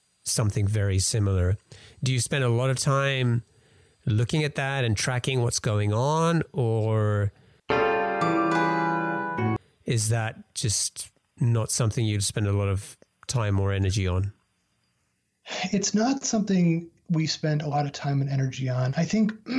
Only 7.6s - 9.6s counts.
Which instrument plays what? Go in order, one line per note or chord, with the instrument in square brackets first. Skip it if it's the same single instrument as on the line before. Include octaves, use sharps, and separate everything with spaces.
[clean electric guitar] C#3 G3 F4 [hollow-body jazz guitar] A4
[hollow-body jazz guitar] E3 [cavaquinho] D6
[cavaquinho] G#4 B4
[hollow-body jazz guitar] A2 F#4